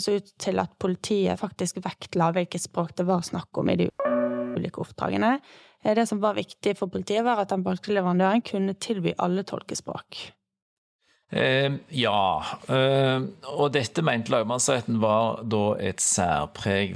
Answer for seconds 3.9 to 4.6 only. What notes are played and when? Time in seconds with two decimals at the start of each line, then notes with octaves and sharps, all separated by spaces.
4.00 C#5
4.05 B2 D5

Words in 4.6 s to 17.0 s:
ulike oppdragene. Eh, det som var viktig for politiet, var at den valgte leverandøren kunne tilby alle tolkespråk. Eh, ja, eh, og dette mente lagmannsretten var da et særpreg